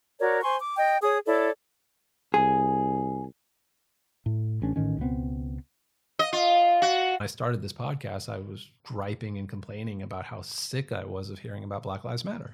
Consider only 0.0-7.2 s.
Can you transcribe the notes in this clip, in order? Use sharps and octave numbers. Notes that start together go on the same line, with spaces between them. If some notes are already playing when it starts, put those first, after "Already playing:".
F#4 A#4 C#5 D5
C5 G#5 C6 C#6
D6
D#5 G5
G#4 C#5 D#6
E4 A4 C#5 D5
C2 G#4
A2
A1 C#4 D4
A1 A2 D#3 C#4
C#2 B2 B3 C4
D#5
F4
F#4